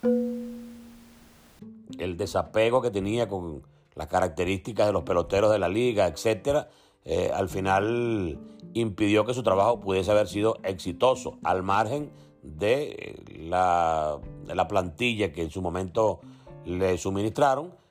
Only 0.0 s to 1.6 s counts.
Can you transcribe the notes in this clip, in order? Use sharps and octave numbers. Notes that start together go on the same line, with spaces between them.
A#3 B4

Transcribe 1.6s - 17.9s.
el desapego que tenía con las características de los peloteros de la liga, etcétera, eh, al final impidió que su trabajo pudiese haber sido exitoso, al margen de la, de la plantilla que en su momento le suministraron,